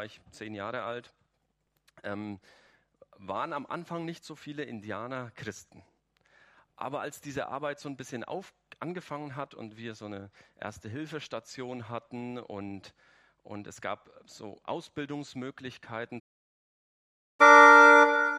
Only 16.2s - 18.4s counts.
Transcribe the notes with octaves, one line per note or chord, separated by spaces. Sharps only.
D4 A#4 D6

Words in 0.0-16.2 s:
ich zehn Jahre alt, ähm, waren am Anfang nicht so viele Indianer Christen. Aber als diese Arbeit so ein bisschen auf, angefangen hat und wir so eine erste Hilfestation hatten und, und es gab so Ausbildungsmöglichkeiten